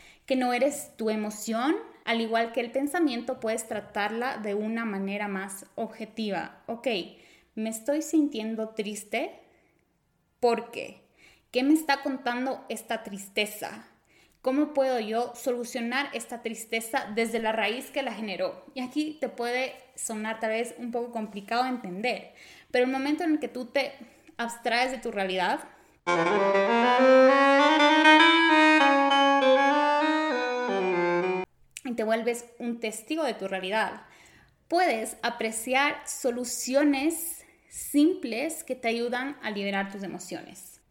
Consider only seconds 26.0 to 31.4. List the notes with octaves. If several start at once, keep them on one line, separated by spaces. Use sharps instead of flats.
F3
E3
F3
G#3
G3
G3
A#3
B3
C4
C#4
D4
D#4
D4
D#4
D#4
E4
D#4
C#4
C#4
C4
C#4
D4
D#4
B3
G3
F#3
F3
F#3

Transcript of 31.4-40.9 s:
y te vuelves un testigo de tu realidad, puedes apreciar soluciones simples que te ayudan a liberar tus emociones.